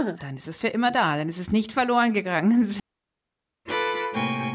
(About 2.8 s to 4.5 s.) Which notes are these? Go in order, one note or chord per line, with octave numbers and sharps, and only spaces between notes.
F4 A4 B4 B5 D6
A2 C3 A#3 G5 G#5 C#6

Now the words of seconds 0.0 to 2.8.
dann ist es für immer da, dann ist es nicht verloren gegangen.